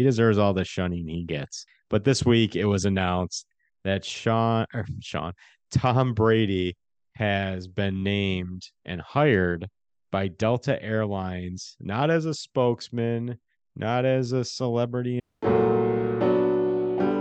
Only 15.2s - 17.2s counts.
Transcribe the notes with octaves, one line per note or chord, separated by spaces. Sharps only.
C2 A#2 F#3 A3
F#3 B3 D4
D3 G3 B3